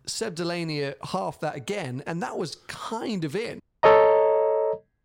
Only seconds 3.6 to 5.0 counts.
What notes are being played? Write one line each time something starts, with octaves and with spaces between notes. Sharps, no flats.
A4 C#5 D#5 A#5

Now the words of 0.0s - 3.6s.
Seb Delanney at half that again. And that was kind of it.